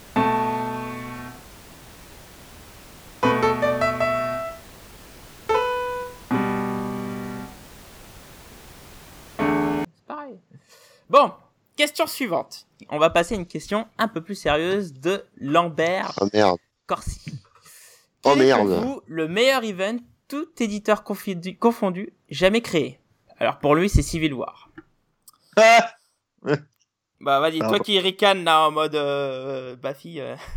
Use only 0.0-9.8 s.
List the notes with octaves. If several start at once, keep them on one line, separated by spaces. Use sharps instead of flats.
B2 A3 A5
B2 A3 B4
A4
D5
E5
E5
A4
B4
B2 G3
E2 D3 A3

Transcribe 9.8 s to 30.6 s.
C'est pareil. Bon, question suivante. On va passer à une question un peu plus sérieuse de Lambert ah merde. Corsi. Oh, Quel est pour merde. vous le meilleur event, tout éditeur confondu, confondu, jamais créé? Alors pour lui, c'est Civil War. Ah Bah vas-y, toi qui ricane là en mode euh, Bafi, euh,